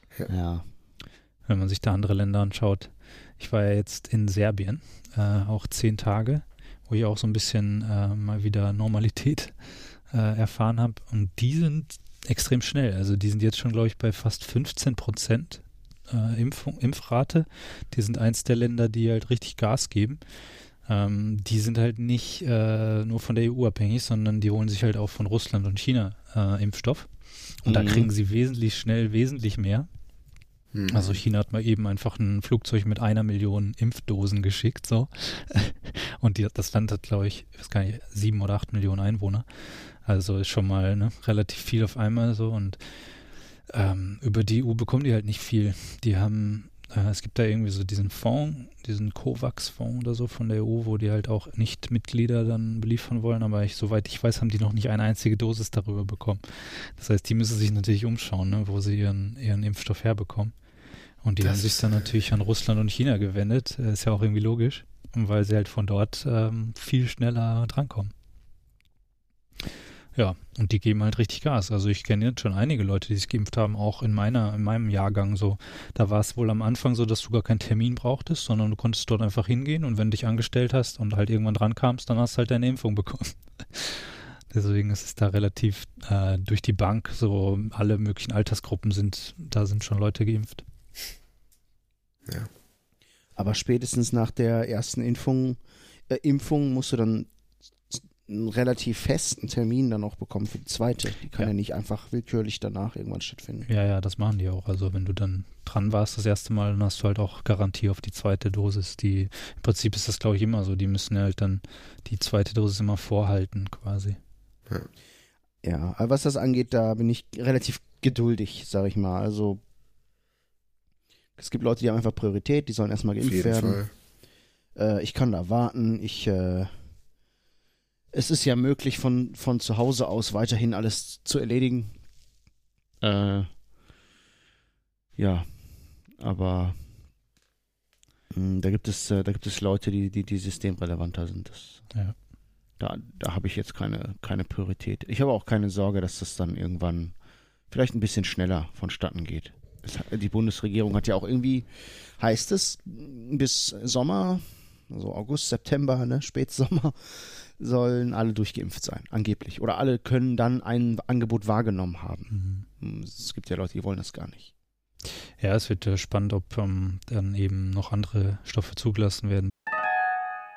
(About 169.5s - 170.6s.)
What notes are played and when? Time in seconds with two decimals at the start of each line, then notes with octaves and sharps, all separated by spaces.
169.67 A5
169.72 D#5
169.78 F#5
169.83 G#5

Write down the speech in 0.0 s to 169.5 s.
Ja. wenn man sich da andere Länder anschaut. Ich war ja jetzt in Serbien, äh, auch zehn Tage, wo ich auch so ein bisschen äh, mal wieder Normalität äh, erfahren habe. Und die sind extrem schnell. Also die sind jetzt schon, glaube ich, bei fast 15 Prozent äh, Impfung, Impfrate. Die sind eins der Länder, die halt richtig Gas geben. Ähm, die sind halt nicht äh, nur von der EU abhängig, sondern die holen sich halt auch von Russland und China äh, Impfstoff. Und da Mhm. kriegen sie wesentlich schnell, wesentlich mehr. Hm. Also China hat mal eben einfach ein Flugzeug mit einer Million Impfdosen geschickt, so. Und die, das Land hat, glaube ich, ich weiß gar nicht, sieben oder acht Millionen Einwohner. Also ist schon mal ne, relativ viel auf einmal so. Und ähm, über die EU bekommen die halt nicht viel. Die haben, äh, es gibt da irgendwie so diesen Fonds, diesen COVAX-Fonds oder so von der EU, wo die halt auch nicht Mitglieder dann beliefern wollen. Aber ich, soweit ich weiß, haben die noch nicht eine einzige Dosis darüber bekommen. Das heißt, die müssen sich natürlich umschauen, ne, wo sie ihren, ihren Impfstoff herbekommen. Und die Das haben sich dann natürlich an Russland und China gewendet. Äh, Ist ja auch irgendwie logisch, weil sie halt von dort ähm, viel schneller drankommen. Ja, und die geben halt richtig Gas. Also ich kenne jetzt schon einige Leute, die sich geimpft haben, auch in meiner, in meinem Jahrgang so. Da war es wohl am Anfang so, dass du gar keinen Termin brauchtest, sondern du konntest dort einfach hingehen und wenn du dich angestellt hast und halt irgendwann dran kamst, dann hast du halt deine Impfung bekommen. Deswegen ist es da relativ äh, durch die Bank so, alle möglichen Altersgruppen sind, da sind schon Leute geimpft. ja. Aber spätestens nach der ersten Impfung, äh, Impfung musst du dann einen relativ festen Termin dann auch bekommen für die zweite. Die kann ja, Ja. nicht einfach willkürlich danach irgendwann stattfinden. Ja, ja, das machen die auch. Also wenn du dann dran warst das erste Mal, dann hast du halt auch Garantie auf die zweite Dosis. Die im Prinzip ist das, glaube ich, immer so. Die müssen ja halt dann die zweite Dosis immer vorhalten, quasi. Ja, aber was das angeht, da bin ich relativ geduldig, sag ich mal. Also es gibt Leute, die haben einfach Priorität, die sollen erstmal geimpft werden. Fall. Äh, ich kann da warten. Ich, äh, es ist ja möglich, von, von zu Hause aus weiterhin alles zu erledigen. Äh, ja, aber mh, da gibt es, äh, da gibt es Leute, die, die, die systemrelevanter sind. Das, Ja. Da, da habe ich jetzt keine, keine Priorität. Ich habe auch keine Sorge, dass das dann irgendwann vielleicht ein bisschen schneller vonstatten geht. Es, die Bundesregierung hat ja auch irgendwie, heißt es, bis Sommer, also August, September, ne, Spätsommer, sollen alle durchgeimpft sein, angeblich. Oder alle können dann ein Angebot wahrgenommen haben. Mhm. Hm, Es gibt ja Leute, die wollen das gar nicht. Ja, es wird äh, spannend, ob ähm, dann eben noch andere Stoffe zugelassen werden.